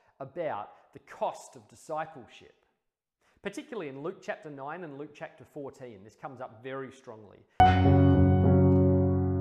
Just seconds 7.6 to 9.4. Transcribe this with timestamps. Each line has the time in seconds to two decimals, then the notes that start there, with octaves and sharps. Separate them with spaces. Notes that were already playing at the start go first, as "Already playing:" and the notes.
Already playing: F#2 F#5
7.84 C#3 F#3 C#4 F#4
8.14 F#2
8.44 C#3 F#3 C#4 F#4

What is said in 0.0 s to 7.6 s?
about the cost of discipleship. Particularly in Luke chapter 9 and Luke chapter 14, this comes up very strongly.